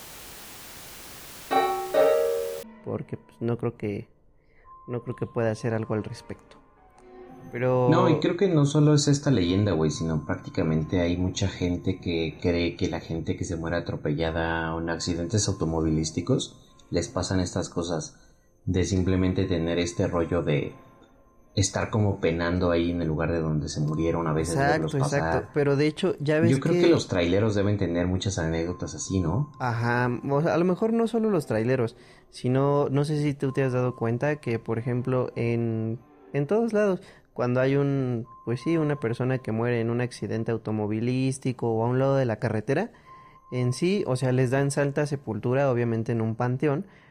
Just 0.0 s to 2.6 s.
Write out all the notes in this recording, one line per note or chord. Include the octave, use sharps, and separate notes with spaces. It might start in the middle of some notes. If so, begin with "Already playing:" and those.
F#4 A4 G5
G4 A4 A#4 C#5 D#5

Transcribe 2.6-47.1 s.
Porque pues, no creo que, no creo que pueda hacer algo al respecto. Pero... No, y creo que no solo es esta leyenda, güey, sino prácticamente hay mucha gente que cree que la gente que se muere atropellada en accidentes automovilísticos les pasan estas cosas de simplemente tener este rollo de estar como penando ahí en el lugar de donde se murieron a veces exacto, Exacto, pero de hecho ya ves Yo creo que... los traileros deben tener muchas anécdotas así, ¿no? Ajá, a lo mejor no solo los traileros, sino no sé si tú te has dado cuenta que por ejemplo en en todos lados cuando hay un pues sí, una persona que muere en un accidente automovilístico o a un lado de la carretera, en sí, o sea, les dan santa sepultura obviamente en un panteón,